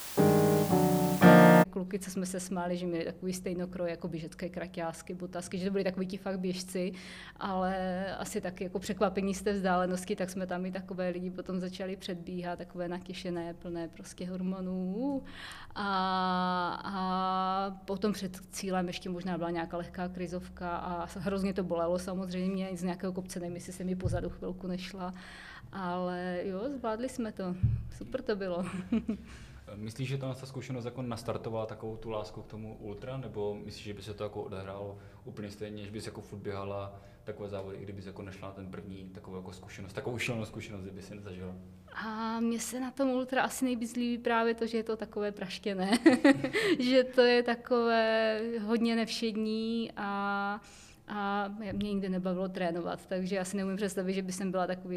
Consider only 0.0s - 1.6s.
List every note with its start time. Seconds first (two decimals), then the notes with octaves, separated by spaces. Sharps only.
0.17 G2 D#3 G#3
0.69 F2 D3 F#3
1.21 D3 F3 A#3 D#4